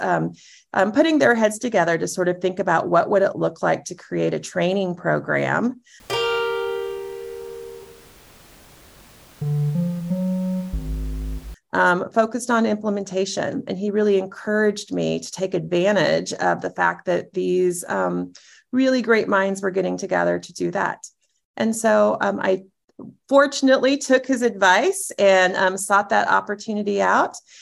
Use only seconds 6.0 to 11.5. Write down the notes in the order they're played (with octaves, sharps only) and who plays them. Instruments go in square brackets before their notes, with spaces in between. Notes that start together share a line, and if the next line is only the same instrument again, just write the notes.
[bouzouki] G4 A#4
[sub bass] D3
F3
F#3
G#1